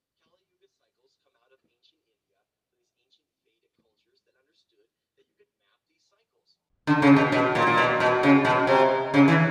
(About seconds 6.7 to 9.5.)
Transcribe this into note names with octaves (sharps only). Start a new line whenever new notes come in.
D3
C#3
B2
B2
A#2
A#2
B2
B2
C#3
B2
C3
C#3
E3